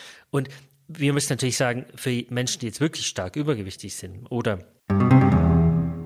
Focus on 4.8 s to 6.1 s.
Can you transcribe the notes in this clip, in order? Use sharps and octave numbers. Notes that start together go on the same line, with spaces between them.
G2
B2
C3
G2
E2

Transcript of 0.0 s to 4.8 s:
Und wir müssen natürlich sagen, für Menschen, die jetzt wirklich stark übergewichtig sind oder